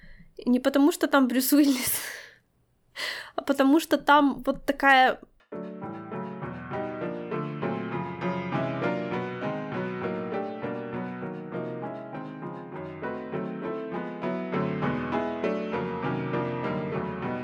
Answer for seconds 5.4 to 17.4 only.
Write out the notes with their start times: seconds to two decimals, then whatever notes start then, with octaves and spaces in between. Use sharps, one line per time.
5.52 F#3 A3 D4
5.81 A2 E3 G3
6.12 C#3 F#3 A3
6.42 E2 B2 F#3
6.71 B2 G3 B3 D#4 G4
7.01 F3 A#3 D4
7.31 D3 F3 A3
7.62 A#2 F#3 A3 C4
7.91 F#2 C#3 F3
8.21 F#2 C#3 F3
8.52 C3 E3 G#3 C#4 E4
8.82 F#3 A#3 D4 F4 A#4
9.11 B2 F#3 B3
9.41 D#3 G#3 C4 D#4
9.72 B2 F#3 B3
10.01 A2 F#3 A#3 D#4
10.32 A3 D4 G4
10.62 B2 G3 A#3 D4
10.93 B2 F#3 B3
11.21 D#3 F#3 A#3
11.51 C3 F3 A#3 D#4 F#4
11.82 G#3 C#4 E4
12.13 D#3 G#3 C4
12.42 C#3 F3 G#3 C4
12.72 F#2 D#3 F#3
13.02 A3 C4 D#4 F#4 B4
13.32 D#3 F#3 A3 C4
13.62 A3 C4 E4 A4
13.92 F3 G#3 B3
14.22 F#3 B3 E4
14.52 F#2 D3 F#3 A3 C4
14.82 E2 B2 G#3 B3 D#4
15.12 G#3 B3 E4 G#4
15.43 F#3 A3 D4
15.72 F2 C#3 F#3 A#3
16.03 C3 D#3 F#3 A#3 C#4
16.33 F2 C3 F3 A#3 D4
16.63 F#2 D3 G3 A#3 D#4
16.92 E2 C#3 F#3 A3
17.22 B2 G3 B3 D#4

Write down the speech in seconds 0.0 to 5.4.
Не потому, что там Брюс Уиллис, а потому что там вот такая